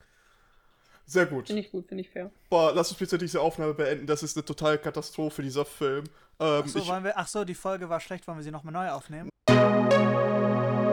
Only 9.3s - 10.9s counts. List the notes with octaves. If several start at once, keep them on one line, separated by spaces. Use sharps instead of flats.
B2 G#3 D#5
C#5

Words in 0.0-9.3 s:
Ja. Sehr gut. Finde ich gut, finde ich fair. Boah, lass uns bitte diese Aufnahme beenden. Das ist eine totale Katastrophe, dieser Film. Ähm, Ach so, ich, wollen wir, ach so, die Folge war schlecht, wollen wir sie nochmal neu aufnehmen?